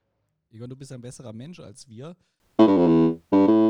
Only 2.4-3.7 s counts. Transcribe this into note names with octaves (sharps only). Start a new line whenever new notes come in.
A2
G2
F2
E2
G2
A2